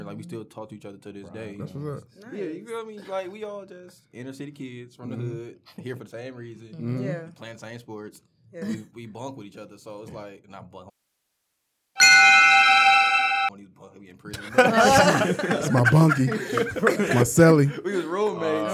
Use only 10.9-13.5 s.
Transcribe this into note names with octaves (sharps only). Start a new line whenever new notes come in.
G5 E6 F#6 C7 D#7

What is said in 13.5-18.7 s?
When he's bunk, we in prison. That's my bunkie, my celly. we was roommates.